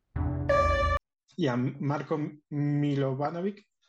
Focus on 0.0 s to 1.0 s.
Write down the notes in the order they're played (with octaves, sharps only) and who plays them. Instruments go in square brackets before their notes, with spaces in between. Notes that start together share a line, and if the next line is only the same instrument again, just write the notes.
[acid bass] E2 [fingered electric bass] C3 D4
[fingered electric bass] A1 D#2 [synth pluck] C#5 [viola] D5